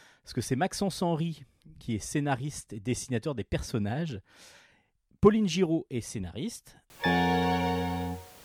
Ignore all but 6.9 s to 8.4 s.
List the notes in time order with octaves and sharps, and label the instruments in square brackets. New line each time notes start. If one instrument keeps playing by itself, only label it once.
[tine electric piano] F2 G#5 A6 [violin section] A#4 C#5 F#5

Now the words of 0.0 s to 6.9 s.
Parce que c'est Maxence Henry qui est scénariste et dessinateur des personnages. Pauline Giraud est scénariste.